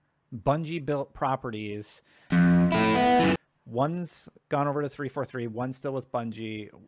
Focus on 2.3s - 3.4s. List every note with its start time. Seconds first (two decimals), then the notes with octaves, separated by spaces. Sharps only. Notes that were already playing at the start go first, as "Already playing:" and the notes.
2.32 F2
2.72 A3 E4
2.95 B3
3.19 F#2 E3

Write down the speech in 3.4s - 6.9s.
One's gone over to 343, one's still with Bungie.